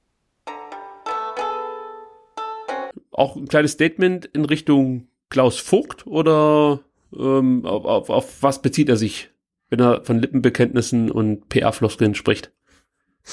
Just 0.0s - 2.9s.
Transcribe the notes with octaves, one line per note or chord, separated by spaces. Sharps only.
D3 A#5
G3
A3 B3 A4
B3 G#4 A4
A4
C4 C#4 F#4